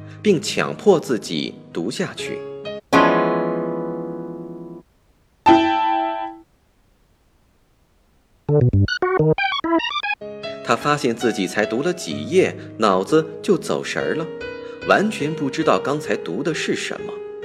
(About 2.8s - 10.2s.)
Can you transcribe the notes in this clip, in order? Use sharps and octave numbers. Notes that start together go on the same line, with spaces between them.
E3 F3 G#3 B3 C#4
E4 G5 A5
D3
B2
G2
F#6
F#4
D#3
G5
C#6
E4
A#5
D6
G#5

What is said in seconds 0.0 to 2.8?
并强迫自己读下去，